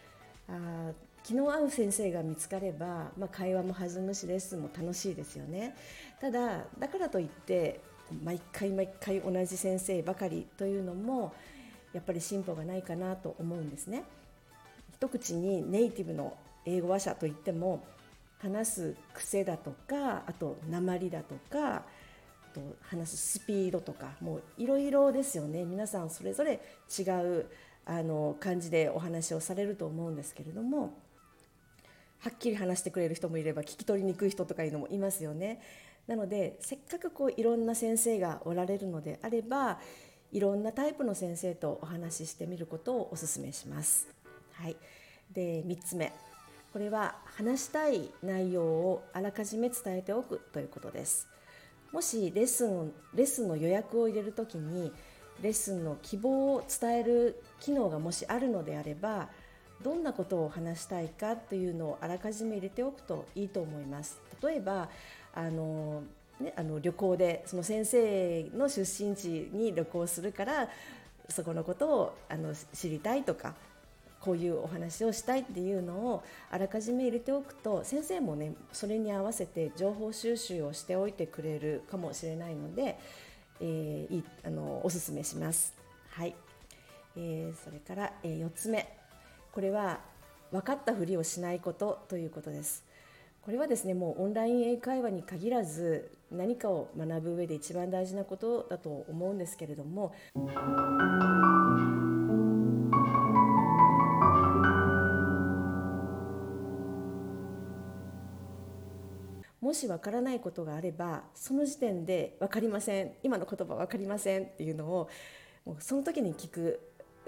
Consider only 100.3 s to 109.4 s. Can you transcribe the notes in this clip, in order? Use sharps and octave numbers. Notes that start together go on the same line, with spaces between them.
C#3
E6
C#4
E6
F#3 F#6
E6
E4
D6
B2
E4
A3
B2
C#3 C#6
C#6
A3
B5
E3 A5
B5
C#3
C#6
F#2 D6
E6
G3
F#6
C#3
D4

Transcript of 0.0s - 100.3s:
あ気の合う先生が見つかれば、まあ、会話も弾むしレッスンも楽しいですよね。ただだからといって毎回毎回同じ先生ばかりというのもやっぱり進歩がないかなと思うんですね。一口にネイティブの英語話者といっても話す癖だとかあと鉛だとかと話すスピードとかもういろいろですよね。皆さんそれぞれ違うあの感じでお話をされると思うんですけれどもはっきり話してくれる人もいれば聞き取りにくい人とかいうのもいますよね。なのでせっかくこういろんな先生がおられるのであればいろんなタイプの先生とお話ししてみることをお勧めします。はい、で3つ目 これは話したい内容をあらかじめ伝えておくということです。もしレッスンレッスンの予約を入れる時にレッスンの希望を伝える機能がもしあるのであればどんなことを話したいかというのをあらかじめ入れておくといいと思います。例えばあのね、あの旅行でその先生の出身地に旅行するからそこのことをあの知りたいとかこういうお話をしたいっていうのをあらかじめ入れておくと先生もねそれに合わせて情報収集をしておいてくれるかもしれないので、えー、いあのおすすめします。はい、えー、それから、えー、4つ目 これは分かったふりをしないことということです。これはですねもうオンライン英会話に限らず何かを学ぶ上で一番大事なことだと思うんですけれども